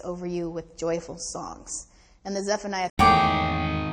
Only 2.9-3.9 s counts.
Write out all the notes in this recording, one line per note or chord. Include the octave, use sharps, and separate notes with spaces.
E2 G#2 D#3 A3 G#4 C#5 G5 D6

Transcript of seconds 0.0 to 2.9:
over you with joyful songs. And the Zephaniah